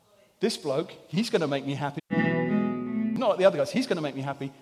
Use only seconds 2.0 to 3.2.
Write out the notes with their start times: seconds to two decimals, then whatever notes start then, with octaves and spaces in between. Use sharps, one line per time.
2.10 C#2 B2 E3 F#3
2.48 G#3
2.86 A3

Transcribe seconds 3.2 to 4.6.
Not like the other guys, he's going to make me happy.